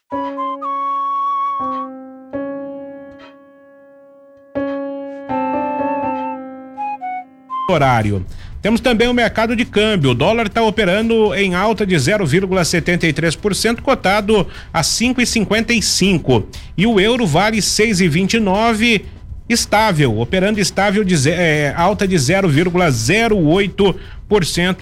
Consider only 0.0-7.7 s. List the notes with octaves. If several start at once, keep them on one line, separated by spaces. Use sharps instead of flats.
C#4 B5
C6
D#6
C#6
C4
C#4
C#4
C4 A5
D4
C#4
C4
G#5
F#5
C6